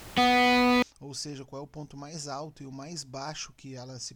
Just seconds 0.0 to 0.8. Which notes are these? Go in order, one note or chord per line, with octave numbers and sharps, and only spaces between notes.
B3